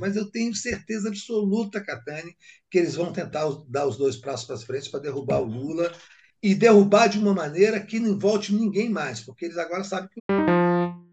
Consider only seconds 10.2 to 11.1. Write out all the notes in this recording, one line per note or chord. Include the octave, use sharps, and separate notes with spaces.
G3
D#4
F3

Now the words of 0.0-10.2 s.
Mas eu tenho certeza absoluta, Catani, que eles vão tentar dar os dois passos para frente para derrubar o Lula e derrubar de uma maneira que não volte ninguém mais, porque eles agora sabem que